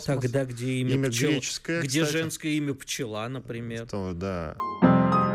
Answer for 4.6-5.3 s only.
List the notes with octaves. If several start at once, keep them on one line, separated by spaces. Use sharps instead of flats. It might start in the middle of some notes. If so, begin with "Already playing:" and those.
Already playing: C6
F2 C3 G3 C4
D#6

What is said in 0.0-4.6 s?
Тогда где имя, имя пчел... греческое, Где кстати. женское имя Пчела, например. То, да.